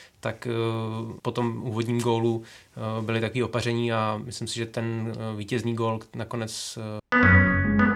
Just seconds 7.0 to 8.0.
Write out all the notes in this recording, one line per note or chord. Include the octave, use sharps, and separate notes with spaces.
B3
F#2 C#4
F#1
G#3
B3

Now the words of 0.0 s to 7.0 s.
tak po tom úvodním gólu byli taky opaření a myslím si, že ten vítězný gól nakonec